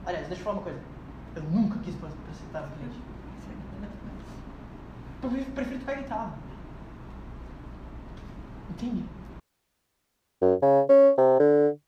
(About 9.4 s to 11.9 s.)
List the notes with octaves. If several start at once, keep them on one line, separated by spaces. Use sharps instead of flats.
F#2
C#3
C#4
C3
D3